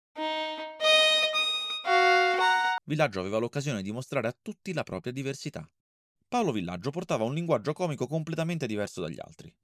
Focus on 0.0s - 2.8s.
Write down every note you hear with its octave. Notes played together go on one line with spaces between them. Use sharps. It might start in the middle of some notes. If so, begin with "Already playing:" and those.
D#4
D#5 D#6
D#6
F#4 F5
F#5 A#5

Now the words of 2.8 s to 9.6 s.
Villaggio aveva l'occasione di mostrare a tutti la propria diversità. Paolo Villaggio portava un linguaggio comico completamente diverso dagli altri.